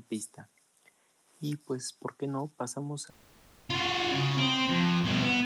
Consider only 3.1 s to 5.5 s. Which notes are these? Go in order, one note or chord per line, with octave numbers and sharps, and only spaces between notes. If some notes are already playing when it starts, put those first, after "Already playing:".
F4 F#4
C#3
C4
F2
B2 G3
B3